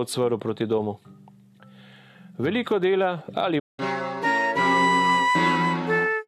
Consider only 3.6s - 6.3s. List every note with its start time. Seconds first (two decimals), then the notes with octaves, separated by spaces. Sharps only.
3.79 C3 F#3
4.23 A2 C#4 A#4 A#5
4.55 F2 C3 A#4 B5
5.35 E2 F#3 D#4
5.87 A4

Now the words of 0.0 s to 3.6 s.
odsvrl proti domu. Veliko dela, ali